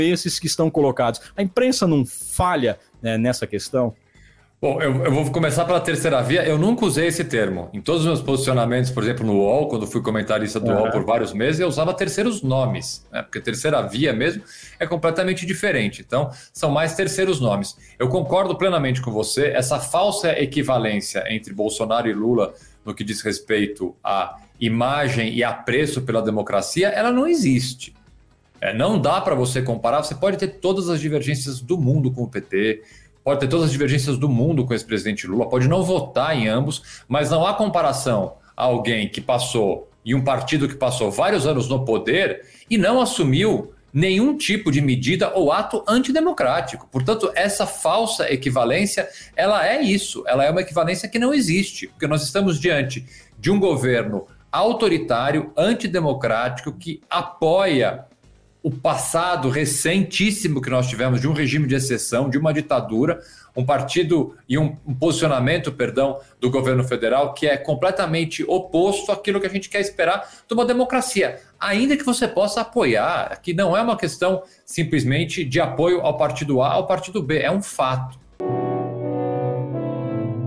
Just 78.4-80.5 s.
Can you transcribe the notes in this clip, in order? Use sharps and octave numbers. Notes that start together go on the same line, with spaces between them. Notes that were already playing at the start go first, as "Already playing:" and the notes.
Already playing: F#2 E3 G3 D4 F#4
B2
F#2 F#3 B3 D4
C3
E2 D3 A3 C4 E4
B2
A2
B2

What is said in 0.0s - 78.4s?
esses que estão colocados. A imprensa não falha né, nessa questão? Bom, eu, eu, vou começar pela terceira via. Eu nunca usei esse termo. Em todos os meus posicionamentos, por exemplo, no UOL, quando fui comentarista do uhum. UOL por vários meses, eu usava terceiros nomes, né? porque terceira via mesmo é completamente diferente. Então, são mais terceiros nomes. Eu concordo plenamente com você. Essa falsa equivalência entre Bolsonaro e Lula no que diz respeito à imagem e apreço pela democracia, ela não existe. É, não dá para você comparar. Você pode ter todas as divergências do mundo com o PT pode ter todas as divergências do mundo com esse presidente Lula, pode não votar em ambos, mas não há comparação a alguém que passou e um partido que passou vários anos no poder e não assumiu nenhum tipo de medida ou ato antidemocrático. Portanto, essa falsa equivalência, ela é isso, ela é uma equivalência que não existe, porque nós estamos diante de um governo autoritário, antidemocrático, que apoia o passado recentíssimo que nós tivemos de um regime de exceção, de uma ditadura, um partido e um, posicionamento, perdão, do governo federal que é completamente oposto àquilo que a gente quer esperar de uma democracia, ainda que você possa apoiar, que não é uma questão simplesmente de apoio ao partido A ao partido B, é um fato.